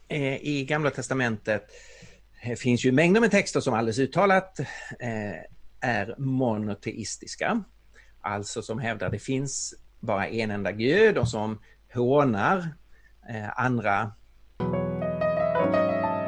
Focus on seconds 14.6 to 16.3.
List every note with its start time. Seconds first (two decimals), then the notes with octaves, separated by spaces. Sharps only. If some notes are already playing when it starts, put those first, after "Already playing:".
Already playing: E2 B2 F#3 B4
14.73 C#5
15.02 D#5
15.21 D#5
15.37 D#5
15.40 E5
15.55 B4
15.59 G#2 F#3 C#4 C#5
15.74 D#5
15.89 E5
16.03 A5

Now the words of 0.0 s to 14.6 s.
i Gamla Testamentet finns ju mängder med texter som alldeles uttalat är monoteistiska. Alltså som hävdar det finns bara en enda gud och som hånar eh, andra